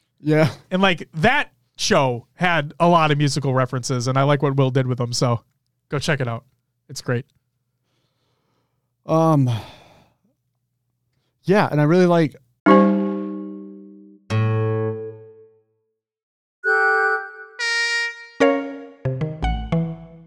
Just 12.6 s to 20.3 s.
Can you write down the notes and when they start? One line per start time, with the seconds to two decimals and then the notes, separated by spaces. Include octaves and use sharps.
12.66 G3 D#4 G4 C5 D5 G#5
14.30 A2
16.64 G4 A4 F#6 G6
17.59 A#4
18.40 C#4 A#4 C#5 F5
19.05 C3
19.21 D#3
19.43 A1 F#5
19.72 E3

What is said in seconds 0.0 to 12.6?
Yeah. and like that show had a lot of musical references, and I like what Will did with them. So go check it out. It's great. Um. Yeah, and I really like